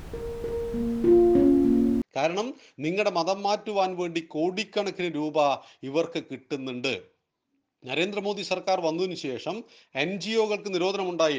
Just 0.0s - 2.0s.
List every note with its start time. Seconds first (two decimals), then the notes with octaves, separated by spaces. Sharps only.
0.14 A#4
0.44 A#4
0.74 A#3
1.04 F4
1.35 C#4
1.65 A#3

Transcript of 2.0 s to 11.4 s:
കാരണം നിങ്ങളുടെ മതം മാറ്റുവാൻ വേണ്ടി കോടിക്കണക്കിന് രൂപ ഇവർക്ക് കിട്ടുന്നുണ്ട്. നരേന്ദ്രമോദി സർക്കാർ വന്നതിന് ശേഷം എൻ ജി ഒകൾക്ക് നിരോധനമുണ്ടായി.